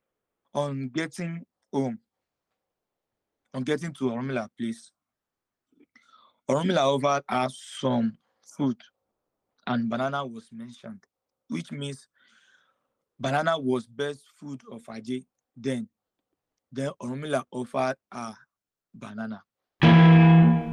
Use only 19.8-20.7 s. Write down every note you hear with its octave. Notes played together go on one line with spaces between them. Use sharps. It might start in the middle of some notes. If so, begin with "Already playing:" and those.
E3 A#3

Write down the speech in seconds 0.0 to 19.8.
On getting home, on getting to Orunmila place, Orunmila offered her some food and banana was mentioned which means banana was best food of Aje then. Then Orunmila offered a banana,